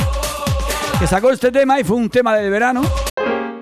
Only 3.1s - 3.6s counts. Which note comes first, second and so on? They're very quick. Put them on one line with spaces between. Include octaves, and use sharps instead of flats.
C5 G#4 C#4 A#3 G4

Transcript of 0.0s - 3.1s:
que sacó este tema y fue un tema del verano.